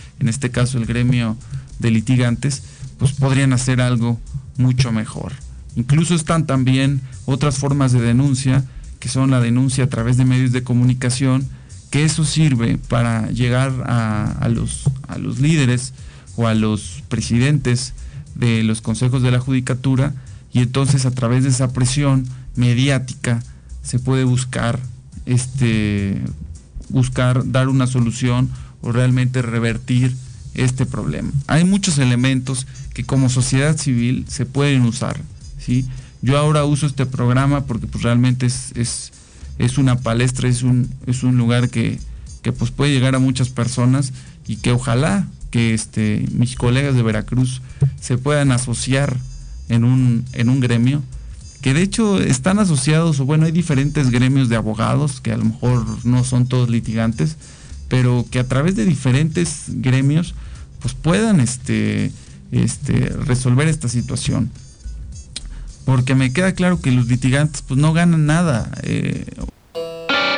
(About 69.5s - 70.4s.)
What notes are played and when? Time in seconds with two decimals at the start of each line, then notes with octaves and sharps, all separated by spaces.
69.75 E3
70.10 C#4 D5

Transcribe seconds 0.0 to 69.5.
en este caso el gremio de litigantes, pues podrían hacer algo mucho mejor. Incluso están también otras formas de denuncia, que son la denuncia a través de medios de comunicación, que eso sirve para llegar a, los, a los líderes o a los presidentes de los consejos de la judicatura y entonces a través de esa presión mediática se puede buscar este, buscar dar una solución o realmente revertir este problema. Hay muchos elementos que como sociedad civil se pueden usar. ¿sí? Yo ahora uso este programa porque pues, realmente es, es, una palestra, es un, es un lugar que, que pues, puede llegar a muchas personas y que ojalá que este, mis colegas de Veracruz se puedan asociar en un, en un gremio que de hecho están asociados, o bueno, hay diferentes gremios de abogados, que a lo mejor no son todos litigantes, pero que a través de diferentes gremios, pues puedan este, este, resolver esta situación. Porque me queda claro que los litigantes pues no ganan nada, eh,